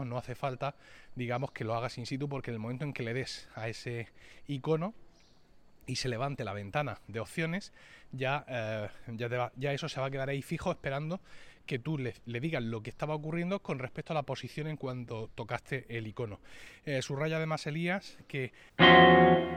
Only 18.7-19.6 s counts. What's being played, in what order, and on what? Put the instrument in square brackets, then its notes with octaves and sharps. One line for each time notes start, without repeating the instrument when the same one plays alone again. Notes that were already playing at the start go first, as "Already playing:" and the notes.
[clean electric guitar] E2 F3 C#4 F#4 E5 C6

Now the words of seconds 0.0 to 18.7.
No hace falta, digamos, que lo hagas in situ porque en el momento en que le des a ese icono y se levante la ventana de opciones, ya, eh, ya, ya, eso se va a quedar ahí fijo esperando que tú le, digas lo que estaba ocurriendo con respecto a la posición en cuanto tocaste el icono. Eh, subraya además Elías que